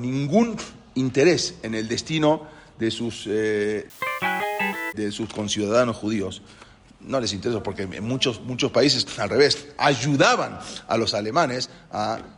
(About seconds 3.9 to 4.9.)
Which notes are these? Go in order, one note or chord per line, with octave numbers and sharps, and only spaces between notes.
C5 D5
F#3 E4 G5 G#5 F#6
G#4 D#5 G#5
G3 G#4 B4 A5
E4 A4 B4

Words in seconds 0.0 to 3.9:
ningún interés en el destino de sus, eh,